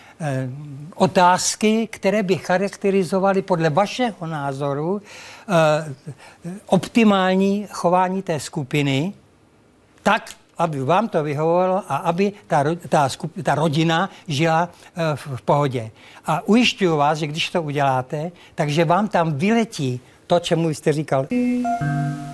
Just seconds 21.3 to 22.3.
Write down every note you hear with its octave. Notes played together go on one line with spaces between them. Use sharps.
B3
F5
D3